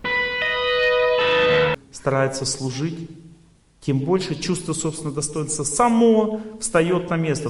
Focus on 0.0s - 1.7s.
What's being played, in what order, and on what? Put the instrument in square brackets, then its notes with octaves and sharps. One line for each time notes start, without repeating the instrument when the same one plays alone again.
[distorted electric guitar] B4
[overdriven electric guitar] D#5
D#4 A4
D#2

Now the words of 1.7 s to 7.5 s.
старается служить, тем больше чувство собственного достоинства само встает на место.